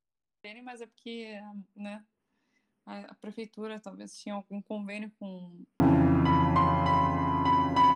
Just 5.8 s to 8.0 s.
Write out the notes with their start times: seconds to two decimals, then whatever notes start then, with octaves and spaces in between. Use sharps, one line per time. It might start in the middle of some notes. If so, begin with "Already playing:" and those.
Already playing: F2 C#3 E3
6.25 B5
6.56 C6
6.86 B5
7.45 B5
7.76 B5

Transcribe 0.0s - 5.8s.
mas é porque, né, a, a prefeitura talvez tinha algum convênio com